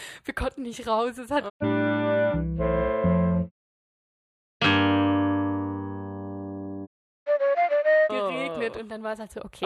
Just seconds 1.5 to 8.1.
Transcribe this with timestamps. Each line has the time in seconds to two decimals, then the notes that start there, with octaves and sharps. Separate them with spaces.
1.62 A2 G3 D4
2.33 C2 E3
2.59 B1 A2 C5
3.04 F2 F3
4.61 G2 A#3
7.27 D5
7.40 C#5
7.56 F5
7.70 D5
7.84 D#5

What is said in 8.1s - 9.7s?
geregnet und dann war es halt so, okay.